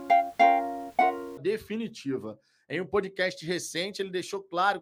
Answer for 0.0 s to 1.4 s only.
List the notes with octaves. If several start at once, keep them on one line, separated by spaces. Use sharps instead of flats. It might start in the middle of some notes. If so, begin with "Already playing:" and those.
Already playing: C#4 F4
F5 G5
C#4 F4 A#4 F5 G5
C#4 F4 A#4 E5 F#5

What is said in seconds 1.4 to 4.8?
definitiva. Em um podcast recente, ele deixou claro